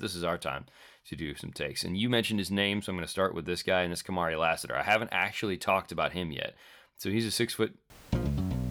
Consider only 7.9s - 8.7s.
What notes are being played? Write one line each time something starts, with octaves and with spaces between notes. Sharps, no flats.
A#1 F3
C#2
F#2
B1